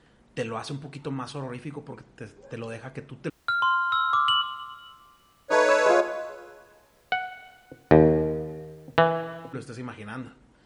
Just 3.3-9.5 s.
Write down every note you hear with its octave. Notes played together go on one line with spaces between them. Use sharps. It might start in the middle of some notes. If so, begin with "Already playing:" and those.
F6
C6
E6
D6
F#7
A3 D#4 B4 C#5
E6
G#3 F4
F#5
D#2
E3